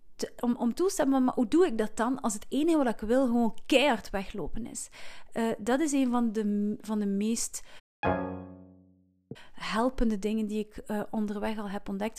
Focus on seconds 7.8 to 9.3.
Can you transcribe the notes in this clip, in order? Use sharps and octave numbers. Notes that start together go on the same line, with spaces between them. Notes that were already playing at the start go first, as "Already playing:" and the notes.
F#2 F3 G#5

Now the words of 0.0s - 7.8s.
te, om, om toestemmen, maar hoe doe ik dat dan als het enige wat ik wil gewoon keihard weglopen is? Uh, dat is een van de, van de meest